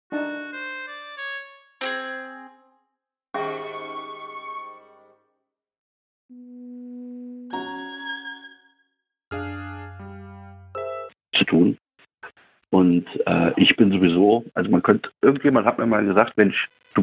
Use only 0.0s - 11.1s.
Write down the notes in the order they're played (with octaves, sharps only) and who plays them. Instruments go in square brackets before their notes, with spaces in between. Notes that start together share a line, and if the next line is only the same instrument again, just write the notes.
[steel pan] D4 D#4 A5 [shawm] F#4
[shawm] C5
D5
C#5
[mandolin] C4 G4 G#4
[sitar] G#2 D#3 G3 [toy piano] C#4 G#4 E5 [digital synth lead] C#6
[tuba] B3
[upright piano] C#4 F#4 A#5 [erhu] G#6
[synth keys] F#2 F5 [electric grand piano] D4 G#4 F6
[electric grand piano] G3
[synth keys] G#4 A#4 C5 [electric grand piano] E5 E6